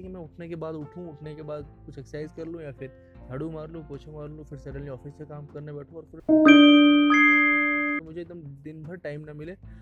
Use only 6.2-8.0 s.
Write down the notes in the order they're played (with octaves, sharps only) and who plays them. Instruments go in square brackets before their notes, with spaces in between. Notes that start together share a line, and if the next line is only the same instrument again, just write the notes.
[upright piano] D#4
[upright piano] D4 [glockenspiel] D#6 G6 D7 G7
[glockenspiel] D#6 G#6 C7